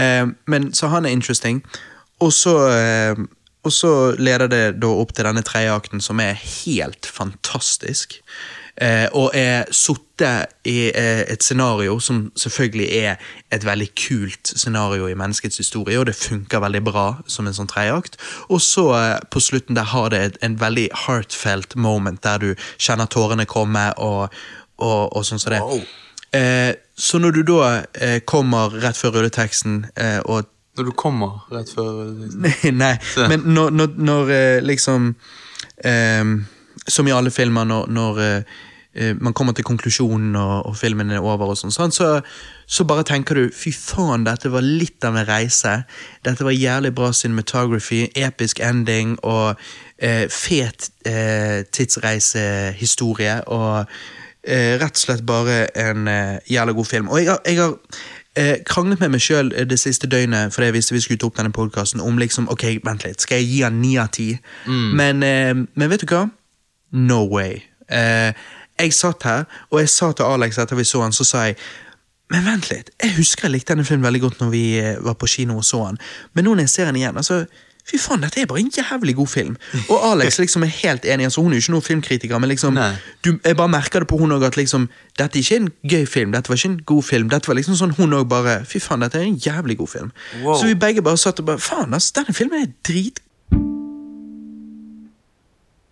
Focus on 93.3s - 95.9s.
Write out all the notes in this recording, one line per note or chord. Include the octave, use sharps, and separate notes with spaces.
A3 D4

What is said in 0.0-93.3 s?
Eh, men Så han er interesting. Og så, og så leder det da opp til denne tredje akten, som er helt fantastisk. Eh, og er sittet i eh, et scenario som selvfølgelig er et veldig kult scenario i menneskets historie, og det funker veldig bra som en sånn tredjeakt. Og så eh, på slutten der har det et, en veldig heartfelt moment der du kjenner tårene komme, og, og, og sånn som det. Wow. Eh, så når du da eh, kommer rett før rulleteksten eh, og Når du kommer rett før. Nei, nei. Men når, når, når eh, liksom um, Som i alle filmer, når, når eh, man kommer til konklusjonen og, og filmen er over, og sånn, så, så bare tenker du fy faen, dette var litt av en reise. Dette var jævlig bra cinematography, episk ending og eh, fet eh, tidsreisehistorie. Og eh, rett og slett bare en eh, jævlig god film. Og jeg har, jeg har eh, kranglet med meg sjøl det siste døgnet fordi jeg visste vi skulle ta opp denne podkasten, om liksom ok, vent litt, skal jeg gi han ni av ti? Men, eh, men vet du hva? No way. Eh, jeg satt her, og jeg sa til Alex etter vi så han, så sa jeg men vent litt, jeg husker jeg likte denne filmen veldig godt når vi eh, var på kino og så han, men nå når jeg ser den igjen, altså Fy faen, dette er bare en jævlig god film. Og Alex liksom er helt enig. altså Hun er jo ikke noen filmkritiker, men liksom du, jeg bare merker det på hun òg at liksom Dette er ikke en gøy film, dette var ikke en god film. Dette var liksom sånn hun òg bare Fy faen, dette er en jævlig god film. Wow. Så vi begge bare satt og bare Faen, ass, denne filmen er drit...